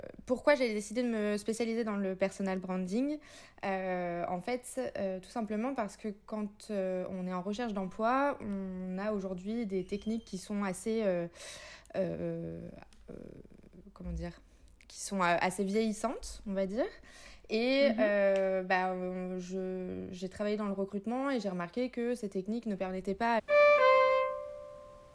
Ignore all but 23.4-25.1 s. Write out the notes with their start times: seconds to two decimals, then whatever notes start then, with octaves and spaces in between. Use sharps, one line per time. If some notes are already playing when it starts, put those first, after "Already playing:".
23.50 D5
23.81 C5